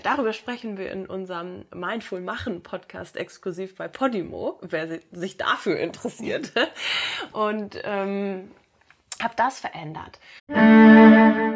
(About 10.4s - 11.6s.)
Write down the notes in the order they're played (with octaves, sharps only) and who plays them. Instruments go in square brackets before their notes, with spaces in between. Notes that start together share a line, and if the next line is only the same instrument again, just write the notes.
[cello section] A3 D4